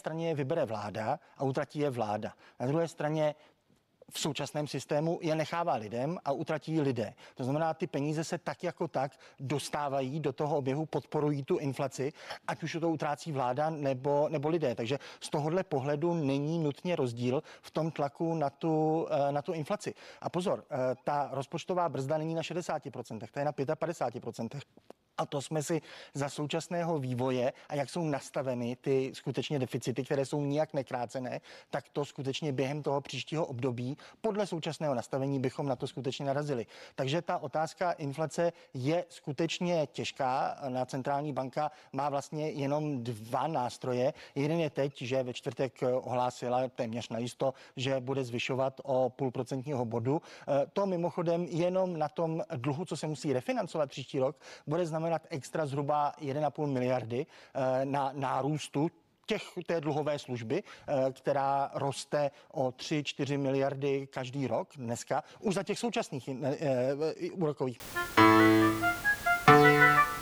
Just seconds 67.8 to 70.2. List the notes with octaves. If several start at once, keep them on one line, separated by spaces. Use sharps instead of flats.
F4
A2 A4
A4
B4
D5
F5
G#5
F5
D3 D5
B4
B4
D5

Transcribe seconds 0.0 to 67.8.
straně je vybere vláda a utratí je vláda. Na druhé straně v současném systému je nechává lidem a utratí lidé. To znamená, ty peníze se tak jako tak dostávají do toho oběhu, podporují tu inflaci, ať už to utrácí vláda nebo, nebo lidé. Takže z tohohle pohledu není nutně rozdíl v tom tlaku na tu, eh, na tu inflaci. A pozor, eh, ta rozpočtová brzda není na 60%, to je na 55%. A to jsme si za současného vývoje a jak jsou nastaveny ty skutečně deficity, které jsou nijak nekrácené, tak to skutečně během toho příštího období podle současného nastavení bychom na to skutečně narazili. Takže ta otázka inflace je skutečně těžká. Na centrální banka má vlastně jenom dva nástroje. Jeden je teď, že ve čtvrtek ohlásila téměř najisto, že bude zvyšovat o půl procentního bodu. To mimochodem jenom na tom dluhu, co se musí refinancovat příští rok, bude znamenat znamenat extra zhruba 1,5 miliardy eh, na nárůstu těch, té dluhové služby, eh, která roste o 3-4 miliardy každý rok dneska, už za těch současných eh, úrokových